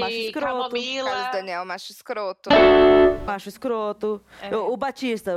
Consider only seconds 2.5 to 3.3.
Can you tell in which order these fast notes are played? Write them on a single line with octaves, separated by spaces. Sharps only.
D4 E5 A4 F#4